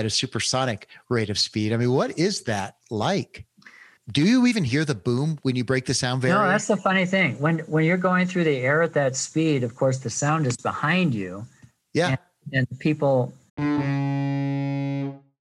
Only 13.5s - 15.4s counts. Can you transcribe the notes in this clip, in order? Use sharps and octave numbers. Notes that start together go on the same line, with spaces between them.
D3
C#3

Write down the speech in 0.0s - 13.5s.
a supersonic rate of speed, I mean, what is that like? do you even hear the boom when you break the sound barrier? No, that's the funny thing. When when you're going through the air at that speed, of course, the sound is behind you. Yeah. And, and people,